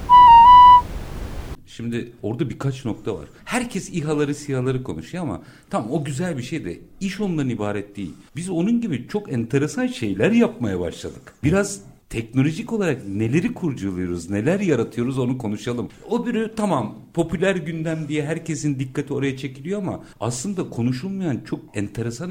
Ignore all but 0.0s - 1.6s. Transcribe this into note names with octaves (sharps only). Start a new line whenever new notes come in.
B5
A#5
B5